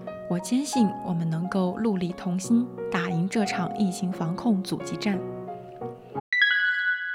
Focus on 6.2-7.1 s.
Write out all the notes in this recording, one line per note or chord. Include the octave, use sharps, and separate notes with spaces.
B6
G#6
F#6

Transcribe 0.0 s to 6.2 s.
我坚信，我们能够戮力同心，打赢这场疫情防控阻击战。